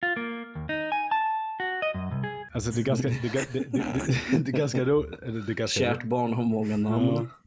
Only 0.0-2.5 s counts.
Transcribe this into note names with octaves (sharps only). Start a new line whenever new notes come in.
F4
A#3
D#2
D#4
G#5
A5
F#4
D#5
F#2
C2
G#4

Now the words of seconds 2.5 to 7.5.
Alltså det är ganska, det, det, det, det, är ganska ro, eller det är ganska Kärt barn har många namn.